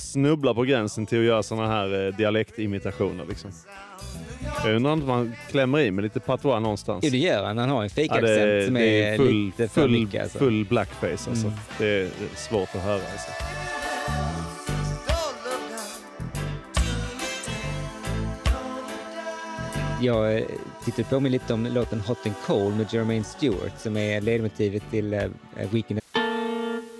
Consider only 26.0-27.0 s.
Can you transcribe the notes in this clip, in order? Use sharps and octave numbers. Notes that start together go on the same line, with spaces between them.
A#3 A4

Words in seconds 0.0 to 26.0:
snubblar på gränsen till att göra såna här eh, dialektimitationer. Liksom. Jag undrar om han klämmer i med lite patois någonstans. Jo, det gör han. Han har en Ja, fejkaccent det, som är, är full, lite för full, mycket. Alltså. full blackface alltså. Mm. Det är svårt att höra. Alltså. Jag eh, tittade på mig lite om låten Hot and Cold med Jermaine Stewart som är ledmotivet till uh, Weekend